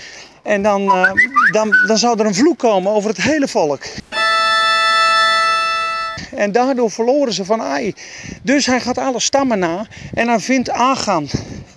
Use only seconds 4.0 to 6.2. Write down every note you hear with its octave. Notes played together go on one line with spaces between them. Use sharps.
E5 A5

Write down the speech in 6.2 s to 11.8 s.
En daardoor verloren ze van Ai. Dus hij gaat alle stammen na en hij vindt Agan.